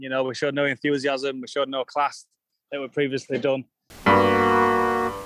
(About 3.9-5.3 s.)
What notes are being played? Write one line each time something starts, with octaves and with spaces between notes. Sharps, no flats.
G2 A#3 B3 F#4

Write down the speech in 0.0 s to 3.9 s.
You know, we showed no enthusiasm. We showed no class that we previously done.